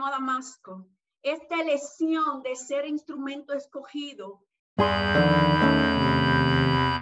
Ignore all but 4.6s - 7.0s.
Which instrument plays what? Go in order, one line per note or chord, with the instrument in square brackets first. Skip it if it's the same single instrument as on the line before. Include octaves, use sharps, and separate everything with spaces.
[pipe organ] E2 B5 G6 [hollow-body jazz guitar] G2 G#4 C6
[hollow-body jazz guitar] D3 F3 [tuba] D#3
[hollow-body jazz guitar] D#2 A3 C#4
[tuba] C3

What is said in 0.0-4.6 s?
a Damasco esta elección de ser instrumento escogido,